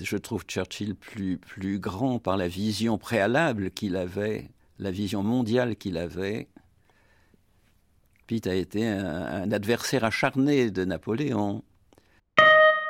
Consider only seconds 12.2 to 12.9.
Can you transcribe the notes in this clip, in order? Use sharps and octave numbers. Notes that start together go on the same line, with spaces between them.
D#5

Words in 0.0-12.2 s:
Je trouve Churchill plus, plus grand par la vision préalable qu'il avait, la vision mondiale qu'il avait. Pitt a été un, un adversaire acharné de Napoléon.